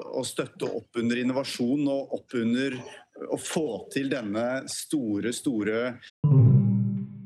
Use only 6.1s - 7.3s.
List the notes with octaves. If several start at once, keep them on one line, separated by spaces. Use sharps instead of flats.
D3
C3
A#2
G3